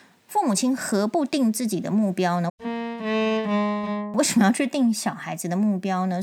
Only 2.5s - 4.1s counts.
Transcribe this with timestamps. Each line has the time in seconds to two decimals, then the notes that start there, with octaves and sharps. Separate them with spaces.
2.60 A#3
3.04 A3
3.48 G#3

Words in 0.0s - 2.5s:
父母亲何不定自己的目标呢？